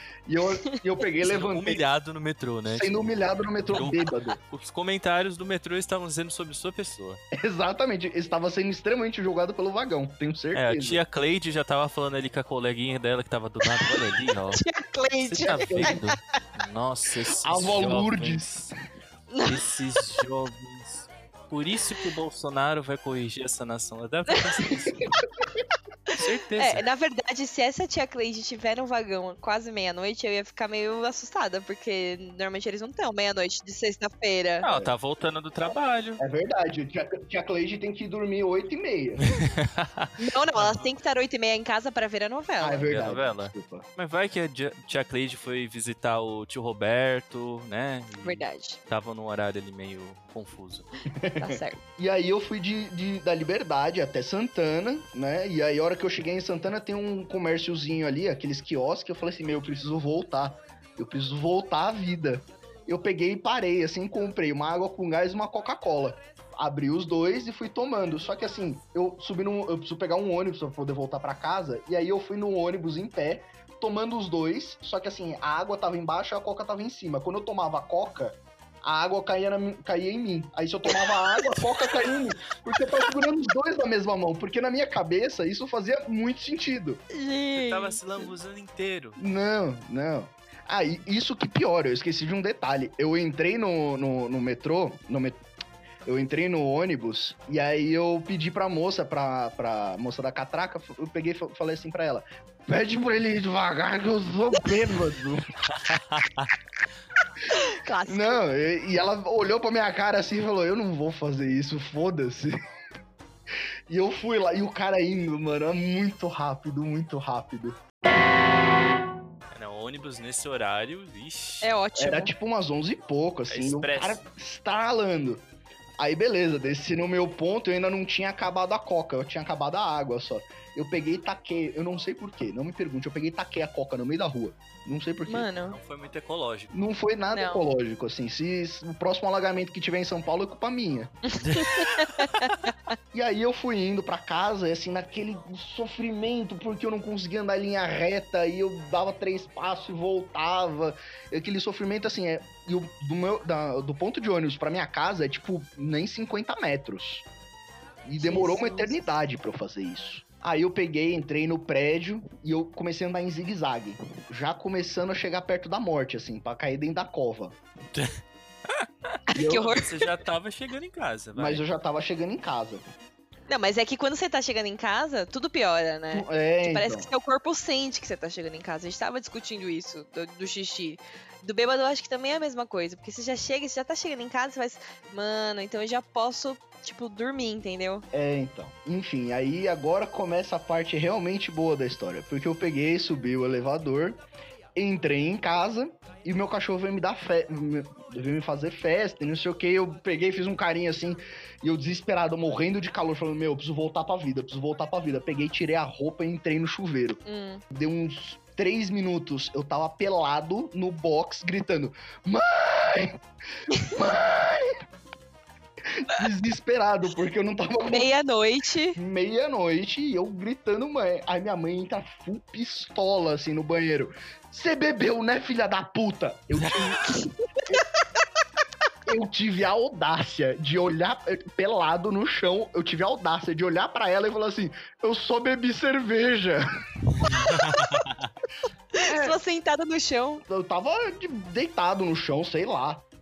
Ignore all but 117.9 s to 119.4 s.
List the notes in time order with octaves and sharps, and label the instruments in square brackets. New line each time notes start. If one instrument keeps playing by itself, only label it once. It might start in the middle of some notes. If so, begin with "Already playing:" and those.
[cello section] E2 A2 F3 [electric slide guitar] C3 B3 [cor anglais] F#4 [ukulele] F5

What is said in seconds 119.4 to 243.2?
É, Não, ônibus nesse horário, ixi. É ótimo. Era tipo umas 11 e pouco, assim, o expresso. cara estralando. Aí beleza, desci no meu ponto, eu ainda não tinha acabado a coca, eu tinha acabado a água só. Eu peguei e taquei, eu não sei porquê, não me pergunte, eu peguei e taquei a coca no meio da rua. Não sei porquê. Mano, Não foi muito ecológico. Não foi nada Não. ecológico, assim. Se, o próximo alagamento que tiver em São Paulo é culpa minha. e aí eu fui indo pra casa, e assim, naquele sofrimento, porque eu não conseguia andar em linha reta, e eu dava três passos e voltava. Aquele sofrimento, assim, é. E o, do, meu, da- do ponto de ônibus pra minha casa é tipo nem 50 metros. E demorou uma Jesus. eternidade pra eu fazer isso. Aí eu peguei, entrei no prédio e eu comecei a andar em zigue-zague. Já começando a chegar perto da morte, assim, pra cair dentro da cova. E eu- que horror. Você já tava chegando em casa, vai. Mas eu já tava chegando em casa. Não, mas é que quando você tá chegando em casa, tudo piora, né? É, Parece então. que seu corpo sente que você tá chegando em casa. A gente tava discutindo isso, do, do xixi. Do bêbado, eu acho que também é a mesma coisa. Porque você já chega, você já tá chegando em casa, você faz. Mano, então eu já posso, tipo, dormir, entendeu? É, então. Enfim, aí agora começa a parte realmente boa da história. Porque eu peguei, subi o elevador, entrei em casa e meu cachorro veio me dar festa, veio me fazer festa e não sei o que. Eu peguei, fiz um carinho assim e eu desesperado, morrendo de calor, falando: Meu, eu preciso voltar pra vida, preciso voltar pra vida. Peguei, tirei a roupa e entrei no chuveiro. Hum. Deu uns três minutos, eu tava pelado no box, gritando: Mãe! Mãe! Desesperado, porque eu não tava Meia-noite. meia-noite e eu gritando, mãe. Aí minha mãe entra full pistola assim no banheiro. Você bebeu, né, filha da puta? Eu tive. eu tive a audácia de olhar pelado no chão. Eu tive a audácia de olhar pra ela e falar assim: Eu só bebi cerveja. Sua sentada no chão. Eu tava de- deitado no chão, sei lá,